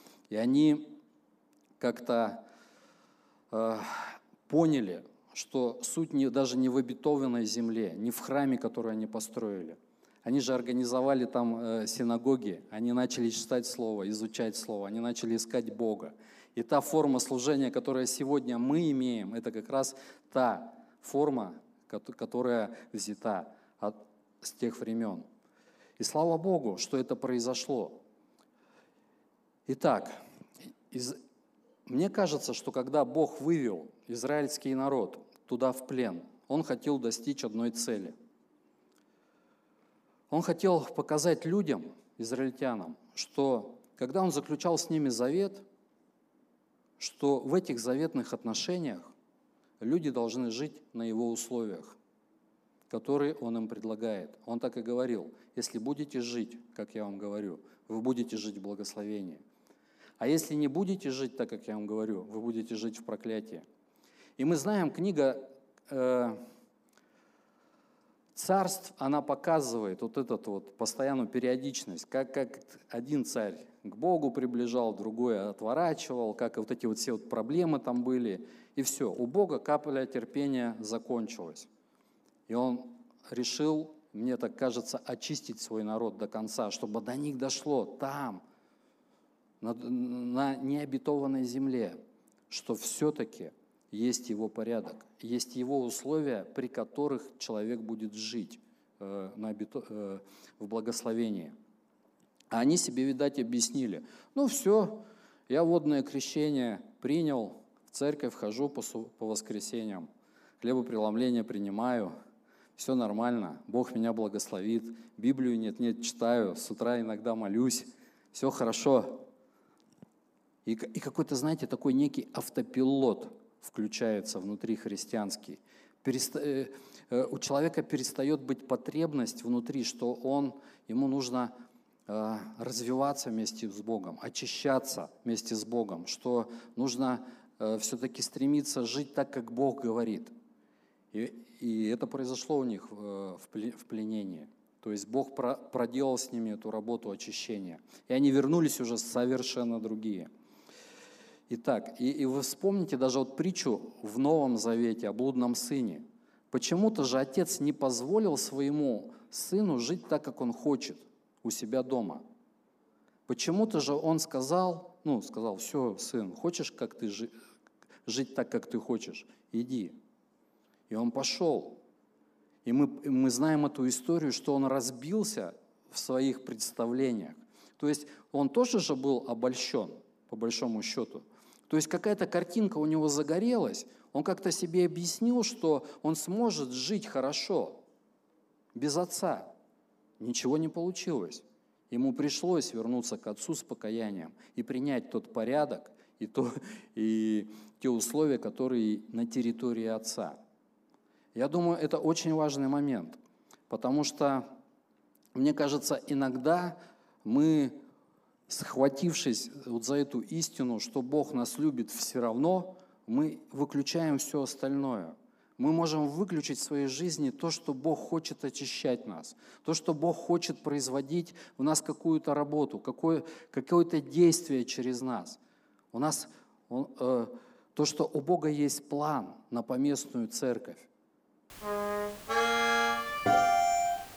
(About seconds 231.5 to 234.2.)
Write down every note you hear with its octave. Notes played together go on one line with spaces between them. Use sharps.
G#3
A#3 D5 G#5
F5 G5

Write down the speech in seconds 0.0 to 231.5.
И они как-то э, поняли, что суть не, даже не в обетованной земле, не в храме, который они построили– они же организовали там э, синагоги, они начали читать Слово, изучать Слово, они начали искать Бога. И та форма служения, которую сегодня мы имеем, это как раз та форма, которая взята от, с тех времен. И слава Богу, что это произошло. Итак, из, мне кажется, что когда Бог вывел израильский народ туда в плен, Он хотел достичь одной цели– он хотел показать людям, израильтянам, что когда он заключал с ними завет, что в этих заветных отношениях люди должны жить на его условиях, которые он им предлагает. Он так и говорил, если будете жить, как я вам говорю, вы будете жить в благословении. А если не будете жить так, как я вам говорю, вы будете жить в проклятии. И мы знаем, книга э, царств, она показывает вот эту вот постоянную периодичность, как, как один царь к Богу приближал, другой отворачивал, как вот эти вот все вот проблемы там были, и все. У Бога капля терпения закончилась. И он решил, мне так кажется, очистить свой народ до конца, чтобы до них дошло там, на, на необетованной земле, что все-таки– есть его порядок, есть его условия, при которых человек будет жить э, э, в благословении. А они себе, видать, объяснили, ну все, я водное крещение принял, в церковь хожу по, по воскресеньям, хлебопреломление принимаю, все нормально, Бог меня благословит, Библию нет-нет читаю, с утра иногда молюсь, все хорошо. И, и какой-то, знаете, такой некий автопилот– включается внутри христианский. Э, э, у человека перестает быть потребность внутри, что он, ему нужно э, развиваться вместе с Богом, очищаться вместе с Богом, что нужно все-таки стремиться жить так, как Бог говорит. И, и это произошло у них в пленении. То есть Бог проделал с ними эту работу очищения. И они вернулись уже совершенно другие– Итак, и, и вы вспомните даже вот притчу в Новом Завете о блудном сыне. Почему-то же отец не позволил своему сыну жить так, как он хочет у себя дома. Почему-то же он сказал, ну, сказал, все, сын, хочешь, как ты жи- жить так, как ты хочешь, иди. И он пошел. И мы, мы знаем эту историю, что он разбился в своих представлениях. То есть он тоже же был обольщен, по большому счету. То есть какая-то картинка у него загорелась, он как-то себе объяснил, что он сможет жить хорошо, без отца. Ничего не получилось. Ему пришлось вернуться к отцу с покаянием и принять тот порядок и, то, и те условия, которые на территории отца. Я думаю, это очень важный момент, потому что, мне кажется, иногда мы схватившись вот за эту истину, что Бог нас любит все равно, мы выключаем все остальное. Мы можем выключить в своей жизни то, что Бог хочет очищать нас, то, что Бог хочет производить в нас какую-то работу, какое, какое-то действие через нас. У нас он, э, то, что у Бога есть план на поместную церковь.